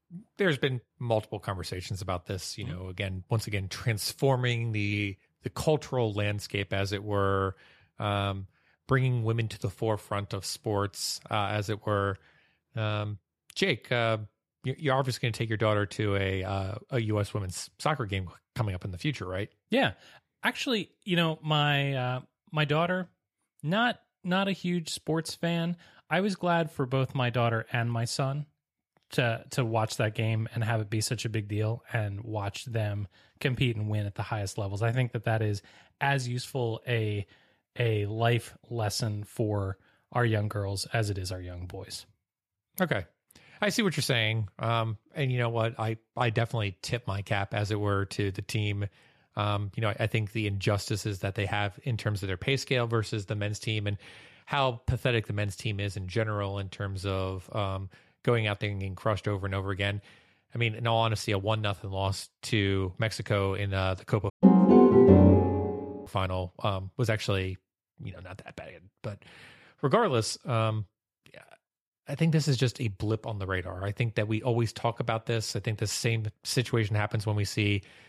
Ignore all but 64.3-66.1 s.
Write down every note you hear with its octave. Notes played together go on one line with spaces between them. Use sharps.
F#3 G#3 A#3 C4 D#4 F#4
B3 F4 G4 A4 F#5
B2 G4
F#2 A2 C4 D4 F#4 A#4
G#4